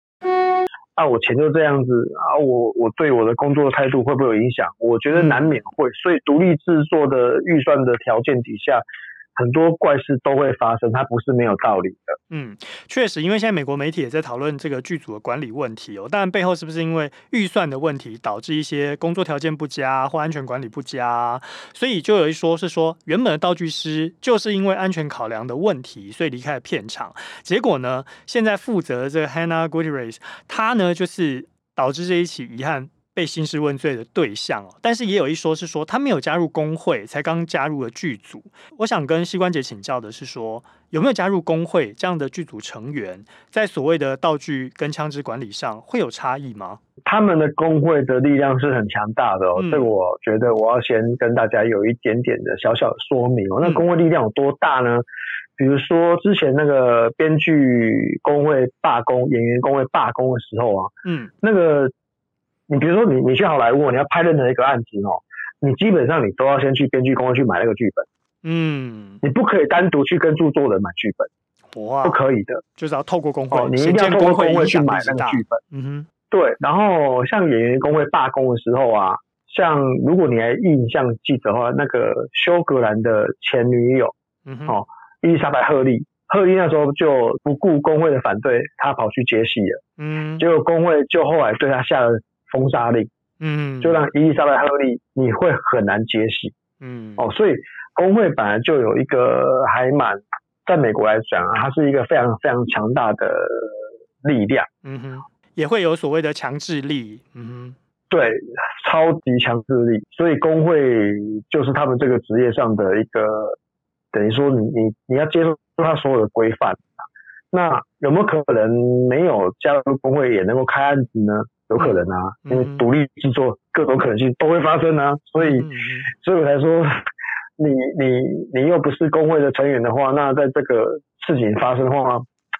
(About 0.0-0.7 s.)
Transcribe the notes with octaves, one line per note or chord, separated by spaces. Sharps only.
F#4